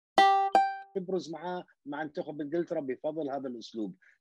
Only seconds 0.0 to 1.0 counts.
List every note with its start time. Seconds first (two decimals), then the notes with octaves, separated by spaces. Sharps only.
0.18 G4
0.55 G5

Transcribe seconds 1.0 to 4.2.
يبرز معاه مع منتخب إنجلترا بفضل هذا الأسلوب.